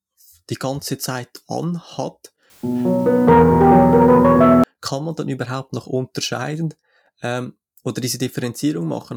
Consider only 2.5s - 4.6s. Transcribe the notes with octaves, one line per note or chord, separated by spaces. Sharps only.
B2
F#3
B3
E2 A#4
B2
G4
F#3
B3 A#4
B4
E2
C#5
B2 E5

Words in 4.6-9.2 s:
kann man dann überhaupt noch unterscheiden ähm, oder diese Differenzierung machen?